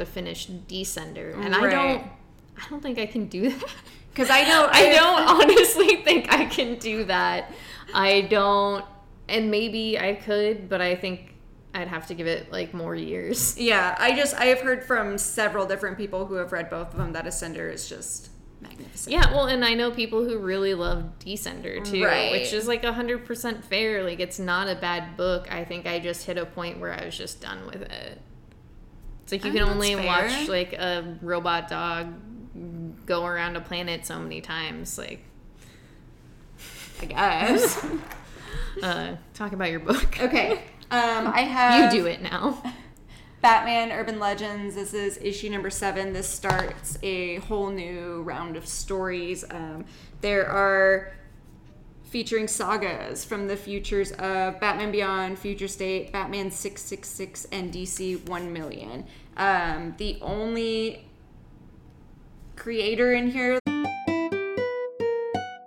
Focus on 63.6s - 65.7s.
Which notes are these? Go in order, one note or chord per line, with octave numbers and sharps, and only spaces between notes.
D4
G5
E4
G4
B4
A#4
F#5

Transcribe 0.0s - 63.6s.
to finish Descender, and I don't, I don't think I can do that. because I know I don't honestly think I can do that. I don't, and maybe I could, but I think I'd have to give it like more years. Yeah, I just I have heard from several different people who have read both of them that Ascender is just magnificent. Yeah, well, and I know people who really love Descender too, Right. which is like hundred percent fair. Like it's not a bad book. I think I just hit a point where I was just done with it. It's like you I can only watch like a robot dog go around a planet so many times. Like, I guess. uh, talk about your book. okay. Um, I have You do it now. Batman Urban Legends. This is issue number seven. This starts a whole new round of stories. Um, there are featuring sagas from the futures of Batman Beyond, Future State, Batman 666, and DC 1 million. Um, the only creator in here